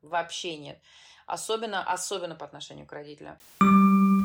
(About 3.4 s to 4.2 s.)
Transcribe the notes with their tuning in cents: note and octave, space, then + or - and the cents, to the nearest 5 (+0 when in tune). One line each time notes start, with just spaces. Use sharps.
G3 -10 D6 +20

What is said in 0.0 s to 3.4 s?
Вообще нет. Особенно, особенно по отношению к родителям.